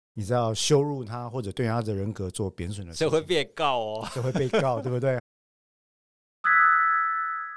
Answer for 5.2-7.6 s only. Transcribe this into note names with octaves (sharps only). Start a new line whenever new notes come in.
D#6 E6 F#6 G#6 A6 B6